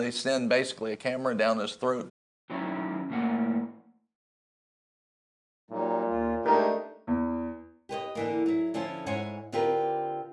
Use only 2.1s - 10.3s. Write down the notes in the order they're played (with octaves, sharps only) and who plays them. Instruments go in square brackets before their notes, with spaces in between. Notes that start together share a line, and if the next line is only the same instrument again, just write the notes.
[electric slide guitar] D#3 E3 F#3 C#4 D#4 E4
A2 E3 A#3 F#5
[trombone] A#2 [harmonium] F#3 G3 D#4
[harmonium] D#2 F4
[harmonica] G#3 D#4 G4 [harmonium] A3 D4 [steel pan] A#4
[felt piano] E2
[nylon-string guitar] G4 B4 C5 D#5
D3 E3 A#3
F#3 E4
D3 F3 C#4 E4 F4
G#2 E4 C5 C#5 F#5 G#5
D3 C4 F4 G4 A#4 B4